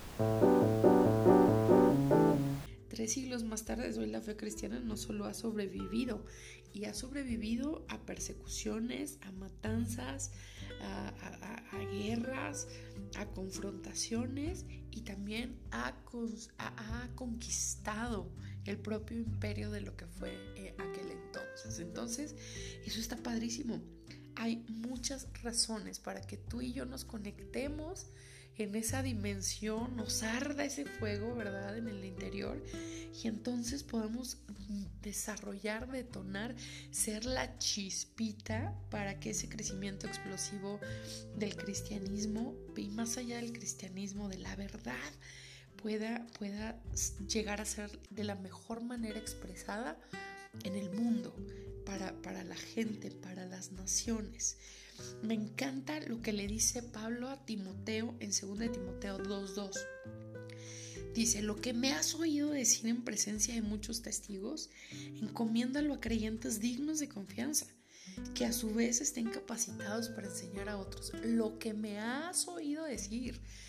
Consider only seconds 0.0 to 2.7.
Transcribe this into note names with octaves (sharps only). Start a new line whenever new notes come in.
A2
F#3 B3 D4 G4
A2
F#3 B3 D4 G4
A2
F#3 B3 D4 G4
A2
F#3 B3 D4 G4
C#3
E3 A3 D4 G4
C#3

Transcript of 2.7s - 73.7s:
tres siglos más tarde hoy la fe cristiana no solo ha sobrevivido, y ha sobrevivido a persecuciones, a matanzas, a, guerras, a confrontaciones y también ha, conquistado el propio imperio de lo que fue eh, aquel entonces. Entonces, eso está padrísimo. Hay muchas razones para que tú y yo nos conectemos en esa dimensión, nos arda ese fuego, ¿verdad? En el interior y entonces podemos desarrollar, detonar, ser la chispita para que ese crecimiento explosivo del cristianismo y más allá del cristianismo, de la verdad, pueda, pueda llegar a ser de la mejor manera expresada en el mundo, para, para la gente, para las naciones. Me encanta lo que le dice Pablo a Timoteo en 2 Timoteo 2.2. Dice, lo que me has oído decir en presencia de muchos testigos, encomiéndalo a creyentes dignos de confianza, que a su vez estén capacitados para enseñar a otros. Lo que me has oído decir,